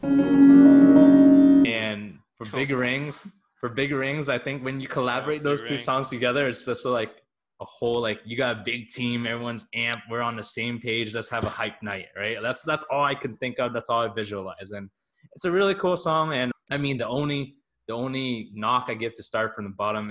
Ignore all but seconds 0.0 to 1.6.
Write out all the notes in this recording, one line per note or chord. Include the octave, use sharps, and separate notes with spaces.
C#3 C#4
F#3 A#3 C#4
C#3 C#4
F#3 A#3 D4
C#3 D#4
F#3
A#3
C#3 D#4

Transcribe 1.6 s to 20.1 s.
and for big rings, for big rings, I think when you collaborate Big those two Ring. songs together, it's just like a whole like you got a big team, everyone's amp, we're on the same page, let's have a hype night, right? That's that's all I can think of, that's all I visualize. And it's a really cool song. And I mean the only the only knock I get to start from the bottom